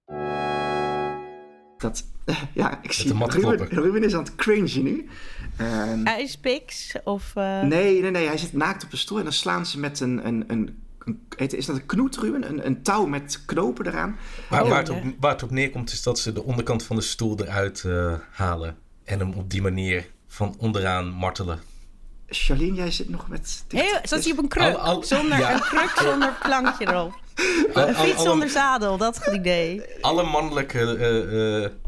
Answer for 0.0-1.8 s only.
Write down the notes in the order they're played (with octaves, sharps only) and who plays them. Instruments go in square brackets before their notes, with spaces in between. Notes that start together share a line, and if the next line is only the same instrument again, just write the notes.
[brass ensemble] D2 B2 F#4 E5 G#5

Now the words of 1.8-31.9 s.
dat, ja, ik zie Ruben. Ruben is aan het cringen nu. IJspix of... eh, nee, nee, nee. Hij zit naakt op een stoel en dan slaan ze met een... een, een, is dat een knoet, Ruben? Een, een touw met knopen eraan. Maar Oh, waar, het op, waar het op neerkomt is dat ze de onderkant van de stoel eruit eh, halen. En hem op die manier van onderaan martelen. Charlene, jij zit nog met... dit- Heel, zat hij op een kruk? Al- al- zonder ja. een kruk zonder plankje erop. Al- Een al- fiets zonder zadel, dat idee. Alle mannelijke eh, eh,